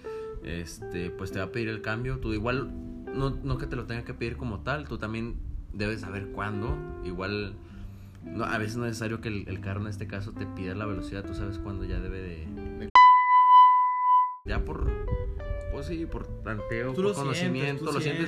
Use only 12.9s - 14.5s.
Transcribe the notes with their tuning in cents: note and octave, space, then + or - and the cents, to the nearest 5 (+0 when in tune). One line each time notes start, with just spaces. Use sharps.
B5 +20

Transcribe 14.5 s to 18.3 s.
Ya por. Pues sí, por tanteo, Tú por lo conocimiento, sientes, tú lo sientes.